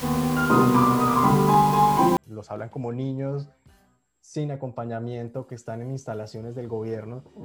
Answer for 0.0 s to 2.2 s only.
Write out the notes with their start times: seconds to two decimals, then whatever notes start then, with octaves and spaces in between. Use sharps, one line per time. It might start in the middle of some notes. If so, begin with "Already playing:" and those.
Already playing: D#2 D#3 B3
0.36 F6
0.50 C2 B2 B3 C6 D#6
0.74 B5 D6
1.00 D#6
1.08 D6
1.16 C6
1.23 D2 D3 G3 G5 B5
1.48 G#5 C6
1.73 G#5 C6
1.97 F3 C4 G5 B5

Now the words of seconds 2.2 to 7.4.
los hablan como niños sin acompañamiento, que están en instalaciones del gobierno.